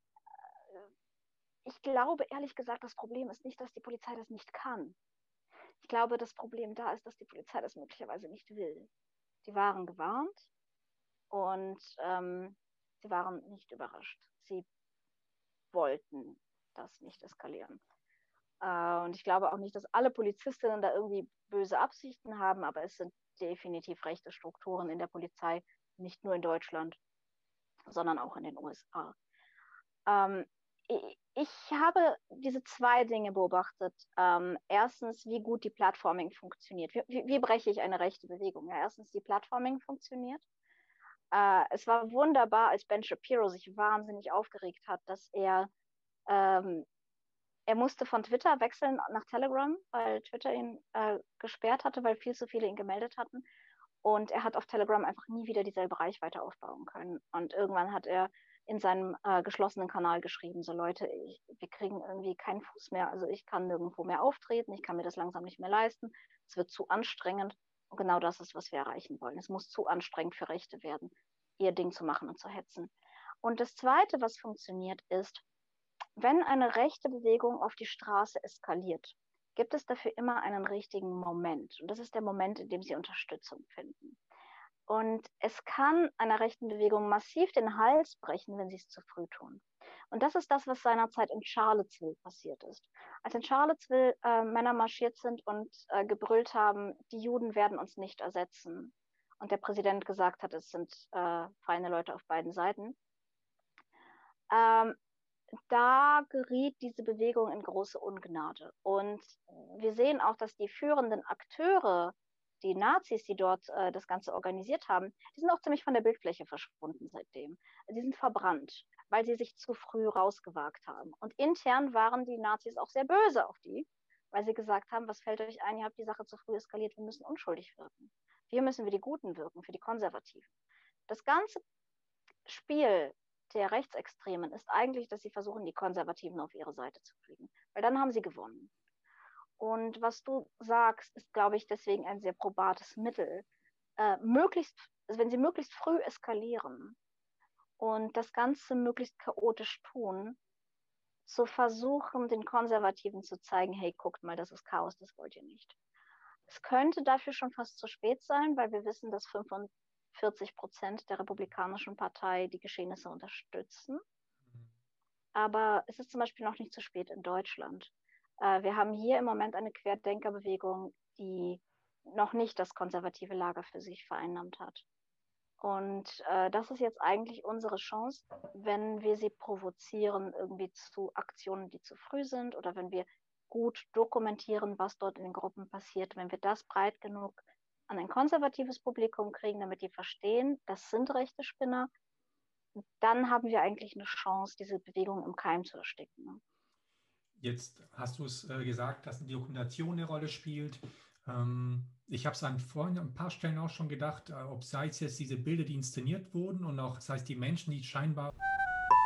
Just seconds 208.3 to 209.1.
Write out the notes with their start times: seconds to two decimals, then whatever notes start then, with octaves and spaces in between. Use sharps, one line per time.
208.41 G5
208.58 G5
208.66 F#5
208.91 A5 B5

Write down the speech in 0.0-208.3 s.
Äh, ich glaube ehrlich gesagt, das Problem ist nicht, dass die Polizei das nicht kann. Ich glaube, das Problem da ist, dass die Polizei das möglicherweise nicht will. Die waren gewarnt und ähm, sie waren nicht überrascht. Sie wollten das nicht eskalieren. Äh, und ich glaube auch nicht, dass alle Polizistinnen da irgendwie böse Absichten haben, aber es sind definitiv rechte Strukturen in der Polizei, nicht nur in Deutschland, sondern auch in den USA. Ähm, ich, habe diese zwei Dinge beobachtet. Ähm, erstens, wie gut die Plattforming funktioniert. Wie, wie, wie, breche ich eine rechte Bewegung? Ja, erstens, die Plattforming funktioniert. Äh, es war wunderbar, als Ben Shapiro sich wahnsinnig aufgeregt hat, dass er ähm, er musste von Twitter wechseln nach Telegram, weil Twitter ihn äh, gesperrt hatte, weil viel zu viele ihn gemeldet hatten. Und er hat auf Telegram einfach nie wieder dieselbe Reichweite aufbauen können. Und irgendwann hat er in seinem äh, geschlossenen Kanal geschrieben, so Leute, ich, wir kriegen irgendwie keinen Fuß mehr. Also ich kann nirgendwo mehr auftreten, ich kann mir das langsam nicht mehr leisten. Es wird zu anstrengend. Und genau das ist, was wir erreichen wollen. Es muss zu anstrengend für Rechte werden, ihr Ding zu machen und zu hetzen. Und das Zweite, was funktioniert, ist, wenn eine rechte Bewegung auf die Straße eskaliert, gibt es dafür immer einen richtigen Moment. Und das ist der Moment, in dem sie Unterstützung finden. Und es kann einer rechten Bewegung massiv den Hals brechen, wenn sie es zu früh tun. Und das ist das, was seinerzeit in Charlottesville passiert ist. Als in Charlottesville äh, Männer marschiert sind und äh, gebrüllt haben, die Juden werden uns nicht ersetzen. Und der Präsident gesagt hat, es sind äh, feine Leute auf beiden Seiten. Ähm, da geriet diese Bewegung in große Ungnade. Und wir sehen auch, dass die führenden Akteure, die Nazis, die dort äh, das Ganze organisiert haben, die sind auch ziemlich von der Bildfläche verschwunden seitdem. Sie sind verbrannt, weil sie sich zu früh rausgewagt haben. Und intern waren die Nazis auch sehr böse auf die, weil sie gesagt haben, was fällt euch ein, ihr habt die Sache zu früh eskaliert, wir müssen unschuldig wirken. Wir müssen für die Guten wirken, für die Konservativen. Das ganze Spiel der Rechtsextremen ist eigentlich, dass sie versuchen, die Konservativen auf ihre Seite zu kriegen. Weil dann haben sie gewonnen. Und was du sagst, ist, glaube ich, deswegen ein sehr probates Mittel. Äh, möglichst, also wenn sie möglichst früh eskalieren und das Ganze möglichst chaotisch tun, zu versuchen, den Konservativen zu zeigen, hey, guckt mal, das ist Chaos, das wollt ihr nicht. Es könnte dafür schon fast zu spät sein, weil wir wissen, dass 45 Prozent der Republikanischen Partei die Geschehnisse unterstützen. Mhm. Aber es ist zum Beispiel noch nicht zu spät in Deutschland. Äh, wir haben hier im Moment eine Querdenkerbewegung, die noch nicht das konservative Lager für sich vereinnahmt hat. Und äh, das ist jetzt eigentlich unsere Chance, wenn wir sie provozieren, irgendwie zu Aktionen, die zu früh sind, oder wenn wir gut dokumentieren, was dort in den Gruppen passiert, wenn wir das breit genug an ein konservatives Publikum kriegen, damit die verstehen, das sind rechte Spinner, dann haben wir eigentlich eine Chance, diese Bewegung im Keim zu ersticken. Jetzt hast du es äh, gesagt, dass die Dokumentation eine Rolle spielt. Ähm, ich habe es an vorhin ein paar Stellen auch schon gedacht, äh, ob sei es jetzt diese Bilder, die inszeniert wurden und auch, das heißt, die Menschen, die scheinbar